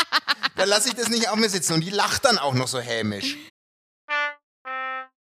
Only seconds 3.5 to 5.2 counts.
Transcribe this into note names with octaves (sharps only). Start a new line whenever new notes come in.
D4
C4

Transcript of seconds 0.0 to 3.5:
Da lasse ich das nicht auf mir sitzen. Und die lacht dann auch noch so hämisch.